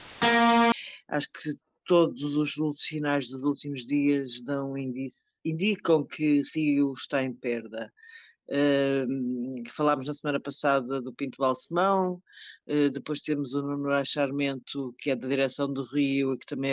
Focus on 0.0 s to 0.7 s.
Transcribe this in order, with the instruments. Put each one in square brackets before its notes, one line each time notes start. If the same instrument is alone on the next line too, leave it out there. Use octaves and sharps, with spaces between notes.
[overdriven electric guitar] A#3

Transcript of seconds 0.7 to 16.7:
acho que todos os sinais dos últimos dias dão indice, indicam que Rio está em perda. Uh, falámos na semana passada do Pinto Balsemão, uh, depois temos o Nuno Acharmento, que é da direção do Rio e que também